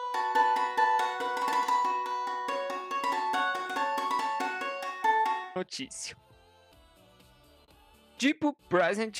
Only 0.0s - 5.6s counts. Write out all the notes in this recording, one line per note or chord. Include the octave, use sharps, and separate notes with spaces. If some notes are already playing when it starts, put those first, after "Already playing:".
Already playing: B4
F#4 A5
B4 A5
F#4 B5
B4 A5
F#4 F#5
B4 F#5
F#4 B5
A5
B5
B4
B5
F#4
B4
F#4
C#5
F#4
C#5
B5
F#4 A5
C#5 F#5
F#4 F#5
F#5
C#5 A5
F#4 C#6
B5
C#5 A5
F#4 F#5
C#5
F#4
A4
F#4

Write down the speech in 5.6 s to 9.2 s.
a notícia. Deep Present